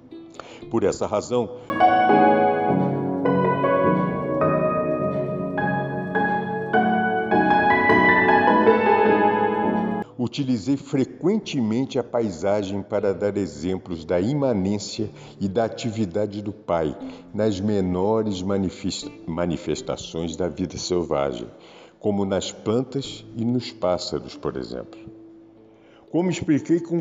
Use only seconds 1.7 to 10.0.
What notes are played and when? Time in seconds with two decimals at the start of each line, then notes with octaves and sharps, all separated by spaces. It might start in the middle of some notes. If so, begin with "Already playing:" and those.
Already playing: A2 E3 B3 D#4 C#5 C#6
1.80 F#5
2.09 A2 E3 B3 D#4 G#4 G#5
2.67 G#1 F#2 C#3 F#3
3.25 G#1 F#2 C#3 F#3 B4 B5
3.44 B4 B5
3.64 C#5 C#6
3.83 F#1 E2 D#3 F#3 A3
4.41 F#1 E2 D#3 F#3 A3 D#5 D#6
4.99 G#1 F#2 C#3 G#3
5.57 G#1 F#2 C#3 G#3 G#5 G#6
6.15 A2 F#3 A3 G#5 G#6
6.73 A2 F#3 A3 F#5 F#6
7.31 C#2 B2 F#3 A3 D#4 G#5 G#6
7.50 G#5 G#6
7.70 B5 B6
7.89 C#2 B2 F#3 A3 D#4 B5 B6
8.08 A5 A6
8.28 G#5 G#6
8.47 A2 G#3 D#4 B4 B5
8.66 A4 A5
8.86 G#4 G#5
9.05 A2 G#3 D#4 G#4 G#5
9.64 B1 A2 F#3